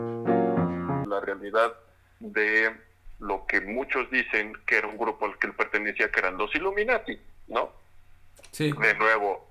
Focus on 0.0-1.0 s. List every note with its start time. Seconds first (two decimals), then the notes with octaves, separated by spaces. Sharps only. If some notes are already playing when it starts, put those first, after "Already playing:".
Already playing: A#2
0.25 F#3 A#3 C#4 F4
0.57 F2
0.89 C#3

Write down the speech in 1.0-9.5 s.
la realidad de lo que muchos dicen que era un grupo al que él pertenecía, que eran los Illuminati, ¿no? Sí. De nuevo,